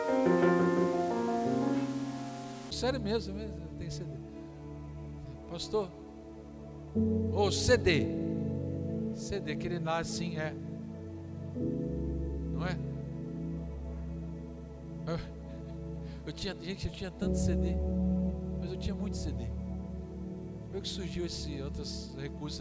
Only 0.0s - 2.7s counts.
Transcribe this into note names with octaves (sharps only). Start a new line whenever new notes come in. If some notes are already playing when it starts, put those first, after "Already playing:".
Already playing: A#4 D#5
C4
F3
F3
F3
F3
F4
A#3
F4
C3
C#4